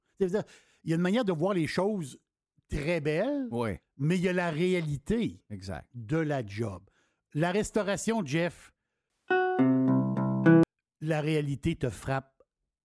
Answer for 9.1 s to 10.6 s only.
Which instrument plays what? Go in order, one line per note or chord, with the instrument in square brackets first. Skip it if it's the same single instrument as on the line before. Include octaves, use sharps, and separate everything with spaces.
[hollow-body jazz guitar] F#4
C3
C2
C2
E3